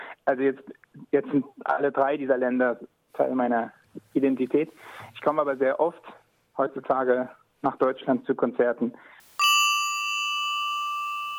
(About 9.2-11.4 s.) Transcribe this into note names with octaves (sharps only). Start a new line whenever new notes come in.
D6 E7 F#7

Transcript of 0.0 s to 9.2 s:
Also jetzt, jetzt sind alle drei dieser Länder Teil meiner Identität. Ich komme aber sehr oft heutzutage nach Deutschland zu Konzerten.